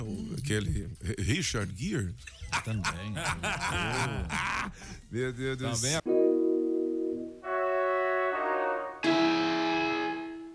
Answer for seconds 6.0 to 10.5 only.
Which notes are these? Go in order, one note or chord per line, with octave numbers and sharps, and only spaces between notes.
B3 E4 F#4 A#4 D5 D#5
F#4 C#5 E5
D4 D#4 F4 F#4 A#4 C#5
E4 G#4 E5